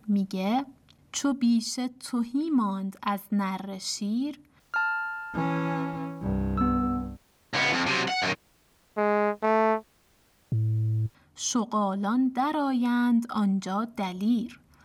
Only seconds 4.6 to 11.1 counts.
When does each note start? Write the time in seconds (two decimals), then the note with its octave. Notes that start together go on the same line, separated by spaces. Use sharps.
4.74 A5 F6
5.34 E3 C#4
6.21 C2 G2
6.57 B3 E6
7.54 C#2 B3
7.73 F2
7.87 C3 F#3
8.08 F#5
8.22 F#2 D#3
8.97 G#3
9.42 A3
10.52 A2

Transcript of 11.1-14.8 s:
شغالان درآیند آنجا دلیر.